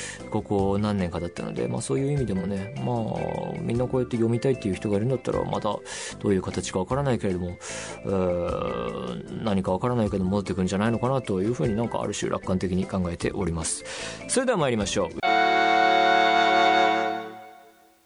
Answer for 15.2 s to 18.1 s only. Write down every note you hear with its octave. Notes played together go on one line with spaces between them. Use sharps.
A2 F#3 F#4 F5 F#5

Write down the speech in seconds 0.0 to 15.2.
ここ何年かだったので、まあそういう意味でもね、まあ、みんなこうやって読みたいっていう人がいるんだったら、またどういう形かわからないけれども、何かわからないけど戻ってくるんじゃないのかなというふうになんかある種楽観的に考えております。それでは参りましょう。